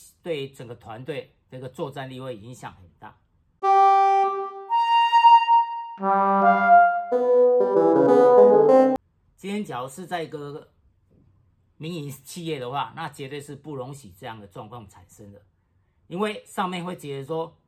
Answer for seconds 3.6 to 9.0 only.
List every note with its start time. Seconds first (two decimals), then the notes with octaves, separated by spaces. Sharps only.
3.63 G4
4.70 A#5
6.00 G3
6.42 F5
7.12 B3
7.60 G3
7.76 E3
7.95 C#3
8.08 B3
8.37 G#3
8.52 D3
8.69 C4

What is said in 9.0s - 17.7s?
今天假如是在一个民营企业的话，那绝对是不容许这样的状况产生的，因为上面会觉得说。